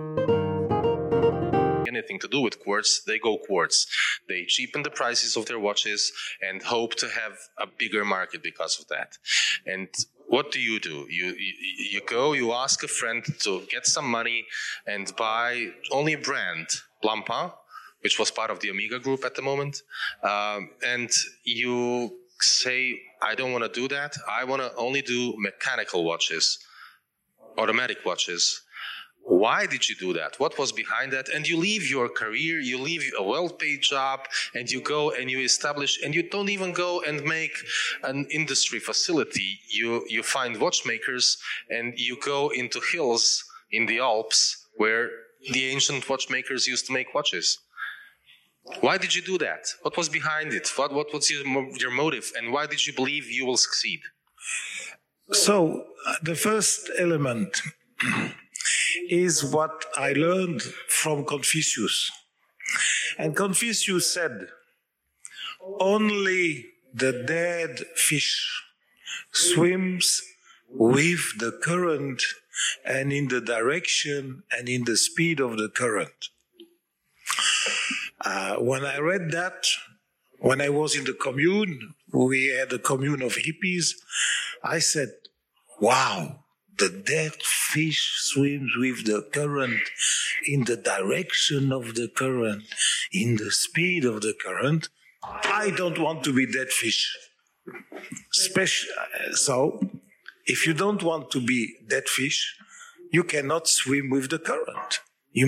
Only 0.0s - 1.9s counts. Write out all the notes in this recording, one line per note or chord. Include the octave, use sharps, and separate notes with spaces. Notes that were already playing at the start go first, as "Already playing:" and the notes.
Already playing: D#3
C5
G2 D#3 A#4
F2 C3 D#3 G#4
A#4
F2 C3 D#3 A#4
A#4
G4
F4
F2 C3 D#3 G4